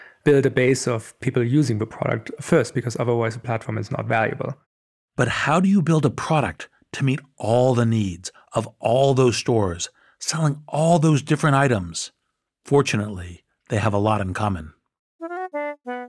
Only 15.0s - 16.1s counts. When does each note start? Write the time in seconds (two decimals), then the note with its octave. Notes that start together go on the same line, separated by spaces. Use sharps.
15.20 E4
15.29 F4
15.37 F#4
15.53 D4
15.85 B3